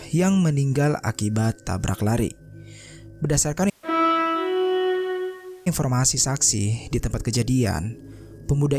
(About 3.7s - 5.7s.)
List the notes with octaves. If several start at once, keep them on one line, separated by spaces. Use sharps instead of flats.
E4
F#4